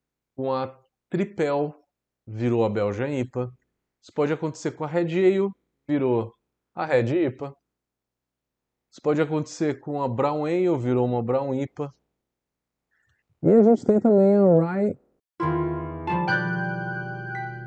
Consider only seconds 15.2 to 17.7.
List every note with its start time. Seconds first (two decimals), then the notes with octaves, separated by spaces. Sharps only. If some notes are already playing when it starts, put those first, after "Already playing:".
15.40 E2 D#3 E4 F4
16.07 F3 G3 F4 A5
16.27 B2 G4 D5 G5 F#6 G6
17.35 B6